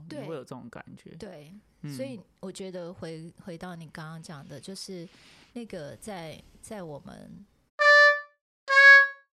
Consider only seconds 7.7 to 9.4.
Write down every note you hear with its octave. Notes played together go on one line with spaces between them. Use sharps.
D5
C#5